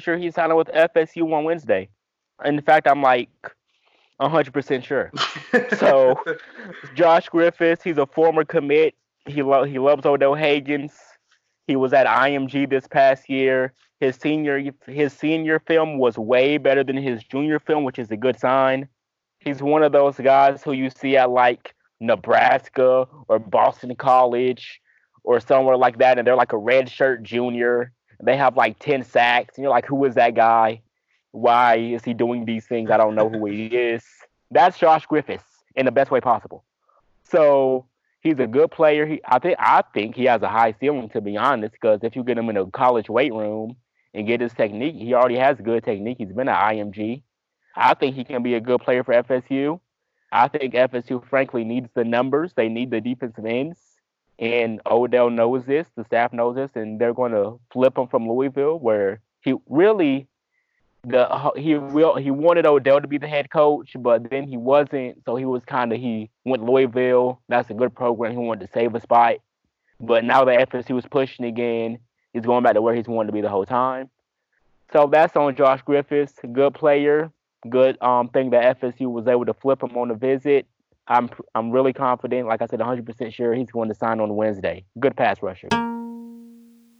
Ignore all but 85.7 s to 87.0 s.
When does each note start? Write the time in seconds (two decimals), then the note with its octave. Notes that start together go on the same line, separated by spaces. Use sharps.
85.71 A#3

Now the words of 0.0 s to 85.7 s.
sure he's signing with FSU on Wednesday. In fact, I'm like 100% sure. so, Josh Griffiths, he's a former commit. He lo- he loves Odell Haggins. He was at IMG this past year. His senior his senior film was way better than his junior film, which is a good sign. He's one of those guys who you see at like Nebraska or Boston College or somewhere like that, and they're like a red shirt junior. They have like 10 sacks, and you're like, who is that guy? Why is he doing these things? I don't know who he is. That's Josh Griffiths in the best way possible. So he's a good player. He, I think, I think he has a high ceiling to be honest. Because if you get him in a college weight room and get his technique, he already has good technique. He's been at IMG. I think he can be a good player for FSU. I think FSU, frankly, needs the numbers. They need the defensive ends. And Odell knows this, the staff knows this, and they're going to flip him from Louisville, where he really the he will he wanted Odell to be the head coach, but then he wasn't. So he was kind of he went Louisville. That's a good program. He wanted to save a spot, but now that FSU was pushing again, he's going back to where he's wanted to be the whole time. So that's on Josh Griffiths, good player, good um thing that FSU was able to flip him on a visit. I'm I'm really confident. Like I said, 100 percent sure he's going to sign on Wednesday. Good pass rusher,